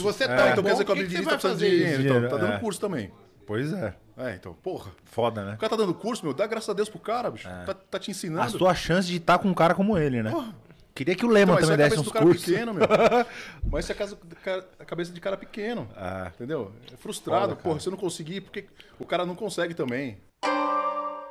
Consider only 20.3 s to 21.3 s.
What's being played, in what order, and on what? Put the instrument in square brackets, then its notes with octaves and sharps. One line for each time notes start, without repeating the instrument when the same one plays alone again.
[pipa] G3 D4 C5 [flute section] C#5 A#5 D6